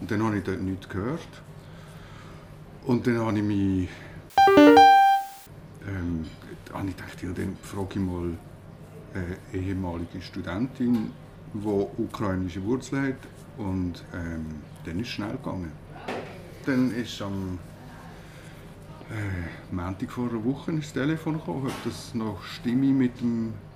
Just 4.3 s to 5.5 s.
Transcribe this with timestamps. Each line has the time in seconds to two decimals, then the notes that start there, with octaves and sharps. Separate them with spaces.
4.38 G5
4.47 G4
4.57 D4
4.67 A#4
4.77 G5